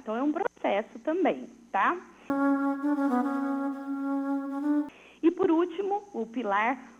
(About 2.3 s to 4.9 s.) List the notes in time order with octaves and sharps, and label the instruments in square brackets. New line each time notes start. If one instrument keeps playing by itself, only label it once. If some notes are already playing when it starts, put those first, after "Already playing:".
Already playing: [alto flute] C#4
D4
C#4
B3
C#4
C#4
C#4
D4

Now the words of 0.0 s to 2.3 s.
Então é um processo também, tá?